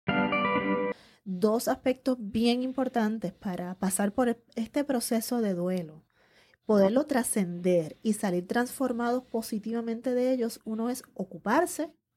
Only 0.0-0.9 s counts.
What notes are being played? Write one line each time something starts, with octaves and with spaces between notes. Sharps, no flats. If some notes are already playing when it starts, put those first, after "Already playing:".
G3 B3 D4 F5
D5
B4
G3 B3 D4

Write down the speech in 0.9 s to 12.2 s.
Dos aspectos bien importantes para pasar por este proceso de duelo. Poderlo trascender y salir transformados positivamente de ellos, uno es ocuparse,